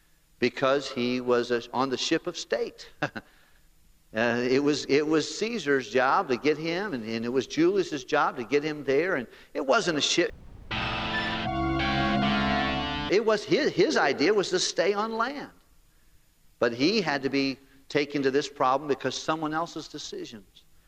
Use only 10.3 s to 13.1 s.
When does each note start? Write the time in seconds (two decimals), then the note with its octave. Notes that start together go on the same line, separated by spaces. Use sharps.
10.71 B1 F2 A2 D#6 E7
11.11 B5 A6
11.43 C#2 C4 E4 F5 F#5 C#6
11.80 C#5 G5
12.22 D3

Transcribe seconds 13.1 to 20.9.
It was his, his idea was to stay on land. But he had to be taken to this problem because someone else's decisions.